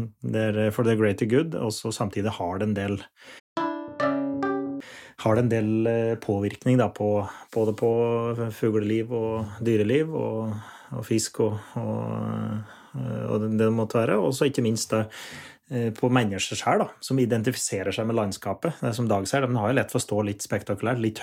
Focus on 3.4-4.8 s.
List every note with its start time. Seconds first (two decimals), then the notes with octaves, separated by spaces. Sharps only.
3.57 D4 E4
4.00 C#3 D5 E5
4.43 G4